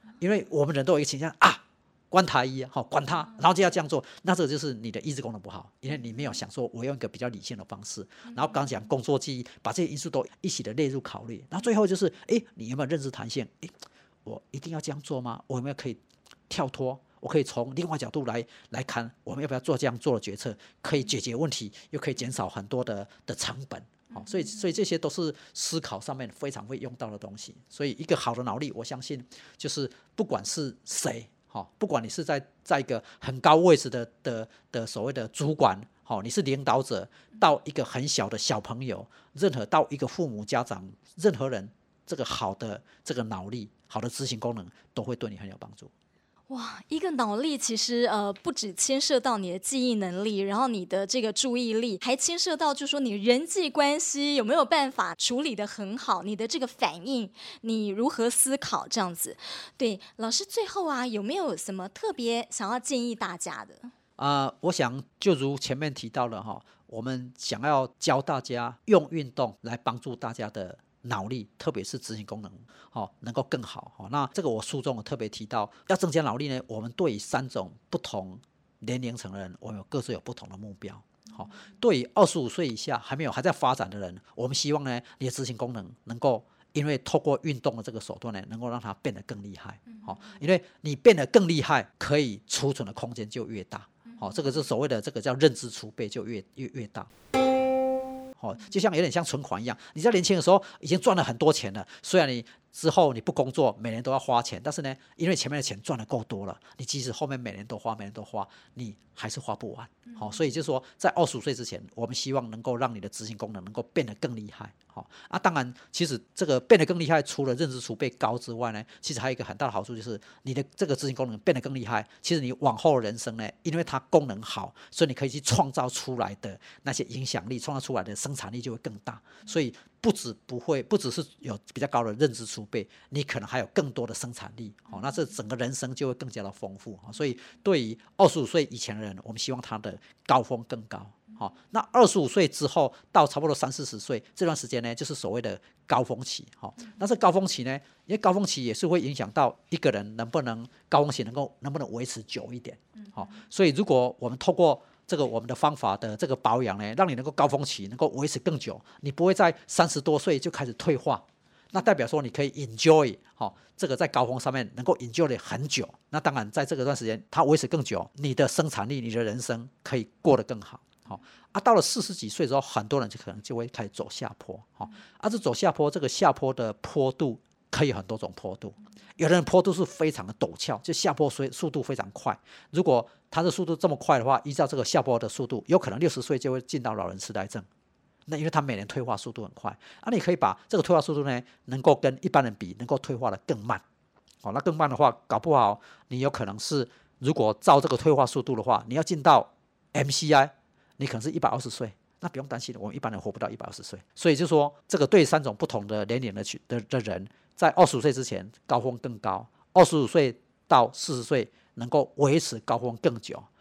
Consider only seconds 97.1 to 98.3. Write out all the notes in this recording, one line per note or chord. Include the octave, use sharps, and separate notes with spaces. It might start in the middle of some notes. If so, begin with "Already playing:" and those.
C4